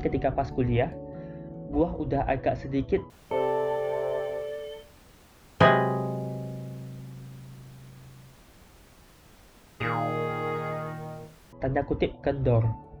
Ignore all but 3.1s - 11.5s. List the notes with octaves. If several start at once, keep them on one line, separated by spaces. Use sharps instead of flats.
C3 A4 D5
C3 F#3 G#3 B4 D#5 G#5
A#2 D#3 G#4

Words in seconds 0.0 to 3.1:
ketika pas kuliah, gue udah agak sedikit